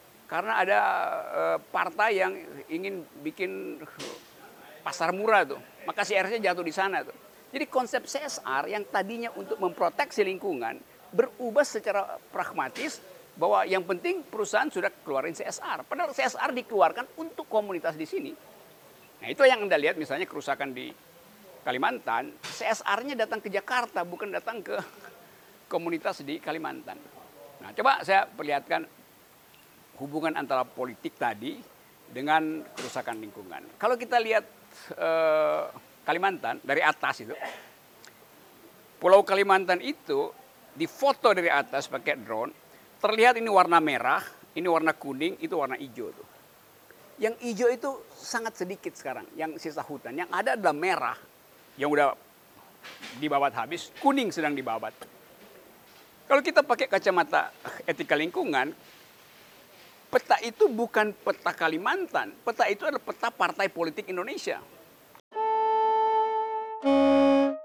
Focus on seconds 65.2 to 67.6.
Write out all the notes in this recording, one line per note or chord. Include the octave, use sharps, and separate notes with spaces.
A4
C#4 D#5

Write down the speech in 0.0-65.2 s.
karena ada eh, partai yang ingin bikin pasar murah tuh. Maka CSR-nya jatuh di sana tuh. Jadi konsep CSR yang tadinya untuk memproteksi lingkungan berubah secara pragmatis bahwa yang penting perusahaan sudah keluarin CSR. Padahal CSR dikeluarkan untuk komunitas di sini. Nah itu yang Anda lihat misalnya kerusakan di Kalimantan, CSR-nya datang ke Jakarta bukan datang ke komunitas di Kalimantan. Nah coba saya perlihatkan hubungan antara politik tadi dengan kerusakan lingkungan. Kalau kita lihat eh, Kalimantan dari atas itu. Pulau Kalimantan itu difoto dari atas pakai drone, terlihat ini warna merah, ini warna kuning, itu warna hijau tuh. Yang hijau itu sangat sedikit sekarang, yang sisa hutan. Yang ada adalah merah, yang udah dibabat habis, kuning sedang dibabat. Kalau kita pakai kacamata etika lingkungan, peta itu bukan peta Kalimantan, peta itu adalah peta partai politik Indonesia